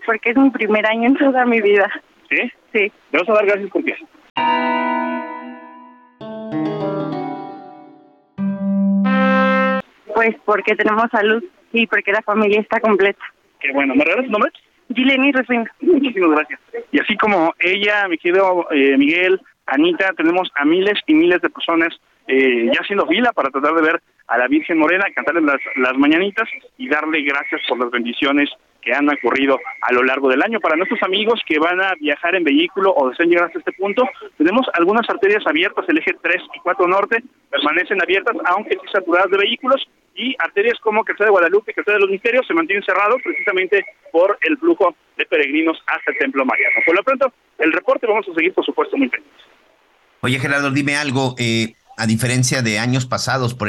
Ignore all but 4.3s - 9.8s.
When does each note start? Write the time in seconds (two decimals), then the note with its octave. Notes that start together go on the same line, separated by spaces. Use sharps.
4.37 B3 D#4 E4 G5 A#5
6.21 A3
6.52 D#3
6.65 G#4
6.80 G3
7.00 C#4
7.12 F#4
8.38 G3
9.06 C4